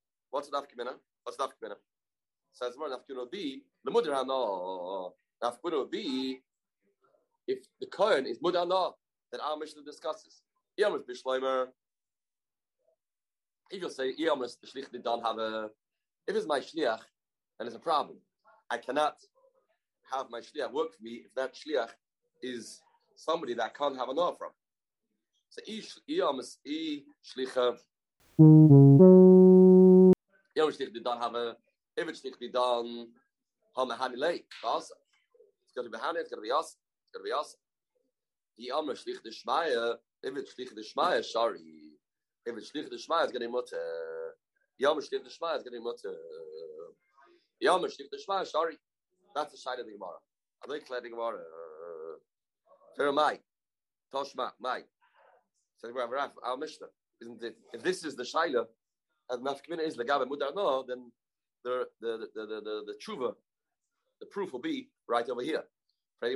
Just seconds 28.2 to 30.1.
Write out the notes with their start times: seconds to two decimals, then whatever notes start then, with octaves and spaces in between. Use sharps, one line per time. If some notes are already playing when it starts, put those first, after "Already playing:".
28.39 D#3
28.69 C#3
28.99 F#3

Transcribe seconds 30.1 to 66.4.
Yom Shlich did not have a if it's Shlich done Hamahani late. Awesome. It's gonna be Hani, it's gonna be awesome. It's gonna be awesome. The Amr Shlich the Shmaya, if it's Shlich the Shmaya, sorry. If it's Shlich the Shmaya, it's gonna be mutter. Yom Shlich the Shmaya is gonna be mutter. Yom Shlich the Shmaya, sorry. That's the side of the Gemara. I like the Gemara. Toshma, Mai. So we have our Mishnah. Isn't it? If this is the Shaila, and nafkmina is legabe mudar no, then the the the the the, the tshuva, the proof will be right over here. Freddy